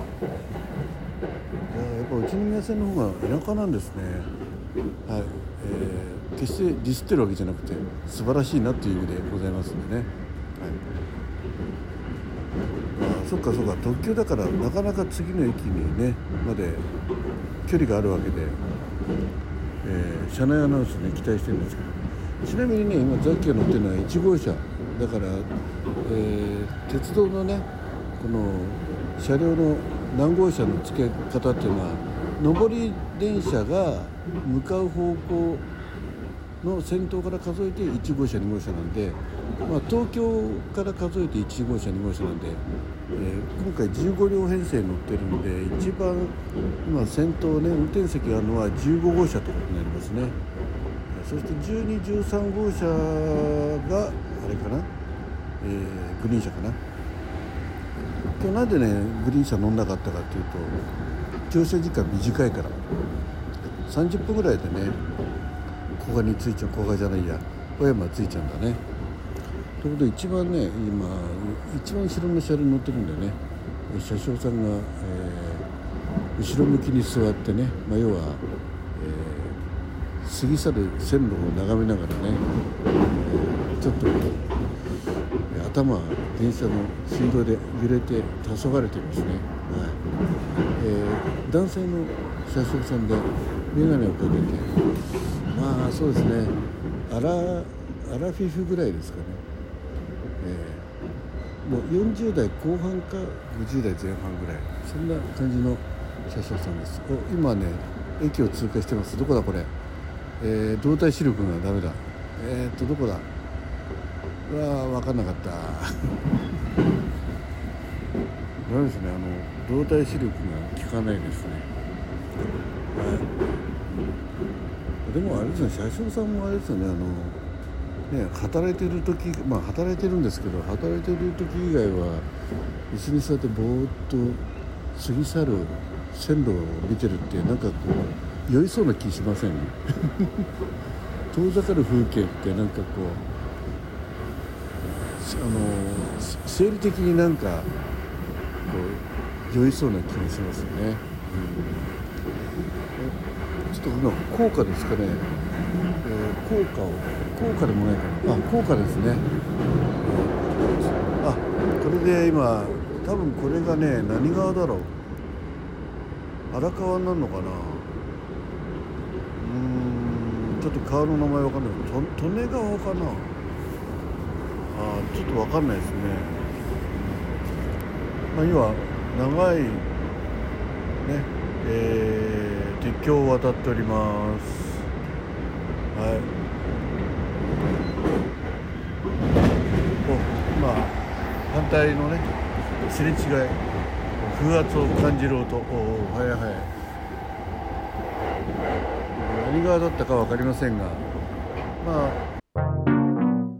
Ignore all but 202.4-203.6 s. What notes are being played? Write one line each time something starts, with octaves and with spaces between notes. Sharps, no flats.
F2 C3 D#3
C#3 F3 A#3 D4 F#4
A#2 F#3 B3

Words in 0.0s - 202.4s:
いややっぱ宇都宮線の方が田舎なんですね。はい。えー決してディスってるわけじゃなくて素晴らしいなっていう意味でございますんでね、はい。あ、そっかそっか。特急だからなかなか次の駅にねまで距離があるわけで、えー、車内アナウンスね期待してるんですけど。ちなみにね今ザッキが乗ってるのは1号車 だから、えー、鉄道のねこの車両の何号車の付け方っていうのは上り電車が向かう方向 の先頭から数えて1号車2号車なんで、まあ、東京から数えて1号車2号車なんで、えー、今回15両編成乗ってるんで一番 今先頭ね運転席があるのは15号車ということになりますね。そして1213号車 があれかな、えー、グリーン車かな？今日なんでねグリーン車乗んなかったかっていうと乗車時間短いから。30分ぐらいでね 古賀に着いちゃう古賀じゃないや。小山着いちゃうんだね。ということで一番ね今一番後ろの車両に乗ってるんだよね。車掌さんが、えー、後ろ向きに座ってね、まあ、要は、えー、過ぎ去る線路を眺めながらね、えー、ちょっと頭電車の振動で揺れて黄昏れてますね、はい。えー、男性の車掌さんで眼鏡をかけてまあそうですね。アラアラフィフぐらいですかね、えー、もう 40代後半か 50代前半ぐらい。そんな感じの車掌さんです。お今ね駅を通過してます。どこだこれ、えー、動体視力がダメだ。えー、っとどこだ？うわ分かんなかった。ダメですね。あの動体視力が効かないですねはいでもあれですね車掌さんもあれですよねあのね働いてる時まあ働いてるんですけど働いてる時以外は椅子に座ってぼーっと過ぎ去る線路を見てるってなんかこう酔いそうな気しません？遠ざかる風景ってなんかこうあの生理的になんかこう酔いそうな気がしますよね。うんと今効果ですかね、えー、効果を効果でもないかな。あ効果ですね、あこれで今多分これがね何川だろう。荒川になるのかな。うんちょっと川の名前わかんない。と利根川かな。あちょっとわかんないですね。まあ要は長いねえー鉄橋を渡っております。はい。おまあ反対のねすれ違い風圧を感じる音。おおはいはい。何川だったか分かりませんがまあ